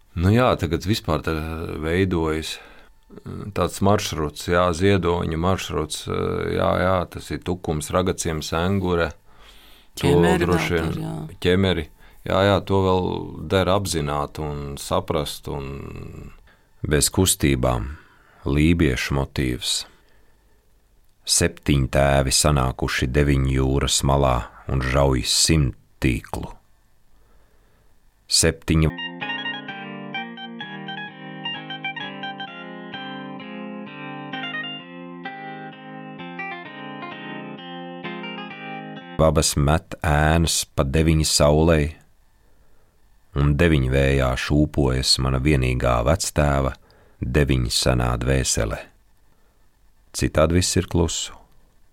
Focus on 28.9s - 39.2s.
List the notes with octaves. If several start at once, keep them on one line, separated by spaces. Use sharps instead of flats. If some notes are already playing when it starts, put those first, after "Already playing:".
Already playing: F3 C4
A#5
D3 G#3 C4 G#5
A#5
G#5
A#5
G#5
D3 G3 A#3 G5
F3 A#3 G5
G5
D#3 G3 A#3 G#5
G5
G#5
D#3 G3 C4
A#5
D#3 G#3 C4 G#5
G5
G5
A#5
D3 G3 C4 G#5
G5
G5
F3 G#3 C4 F5
D3 G3 C4 G5
F3 G#3 C4
D3 G3 C4
D#3 G#3 C4 G5
F5
D#5
F5
F3 C4
D#3 G#3 C4 G4
D#3 G#3 C4
F3 C4
G4
F4
D3 G#3 C4 D#4
F4
D3 F3 G#3 C4 D#4
F3 C4
F3 G#3 C4 F4
A#4
G#4
D#3 G#3 C4 G4
F3 C4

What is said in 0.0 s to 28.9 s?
Nu jā, tagad vispār tā veidojas tāds maršruts, jā, ziedoņa maršruts, jā, jā, tas ir tukums, ragaciem, sengure, ķemeri, droši vien, jā. ķemeri. Jā, jā, to vēl der apzināt un saprast, un bez kustībām lībiešu motīvs. Septiņi tēvi sanākuši deviņu jūras malā un žauj simt tīklu. Septiņi